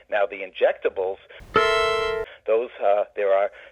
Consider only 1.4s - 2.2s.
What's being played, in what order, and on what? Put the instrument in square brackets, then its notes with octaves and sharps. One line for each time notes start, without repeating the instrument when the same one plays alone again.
[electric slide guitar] A4 A#4 [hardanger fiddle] E5 C6